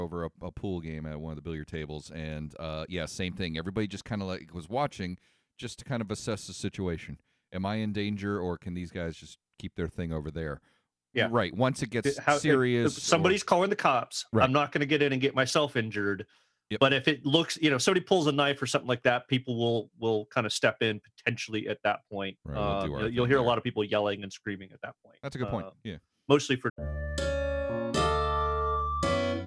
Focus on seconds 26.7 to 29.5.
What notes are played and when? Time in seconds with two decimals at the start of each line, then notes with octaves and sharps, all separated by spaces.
26.78 D2 D5
27.18 C#4
27.69 A#2
27.94 D2 A4 D#5 F5 D6
29.03 F#2 B3 C#4 E4